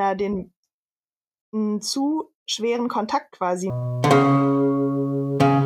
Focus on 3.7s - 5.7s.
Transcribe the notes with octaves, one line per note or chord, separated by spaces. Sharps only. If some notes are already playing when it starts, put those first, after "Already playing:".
Already playing: B2
D3
C#3
C#3